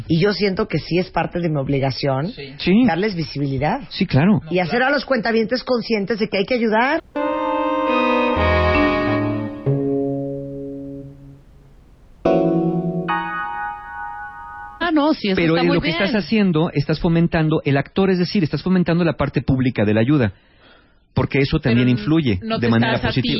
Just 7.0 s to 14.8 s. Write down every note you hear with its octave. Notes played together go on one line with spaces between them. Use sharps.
D4 D#4 C5
B3 D#6
E2 G#3 F#4
D#1 D4
A2
C#3
E3 F3 A#3 C#4 E4 F#4
G#5 A#5 C#6 D#6 F#6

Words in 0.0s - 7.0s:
y yo siento que sí es parte de mi obligación Sí. darles visibilidad Sí, claro. y hacer a los cuentavientes conscientes de que hay que ayudar.